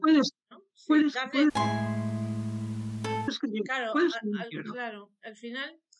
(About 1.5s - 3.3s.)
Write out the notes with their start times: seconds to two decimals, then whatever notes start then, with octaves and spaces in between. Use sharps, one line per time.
1.55 A2 G#3 E4 G#5 C6
3.04 A4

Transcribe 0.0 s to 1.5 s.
Puedes, ¿no? puedes,